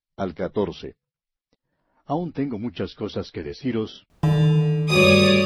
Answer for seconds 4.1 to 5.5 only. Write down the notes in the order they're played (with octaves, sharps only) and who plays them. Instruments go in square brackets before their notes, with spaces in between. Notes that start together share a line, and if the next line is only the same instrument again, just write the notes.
[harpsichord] D3 [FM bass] D#3
[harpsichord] D2 G2 [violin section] C#5 D5 D#6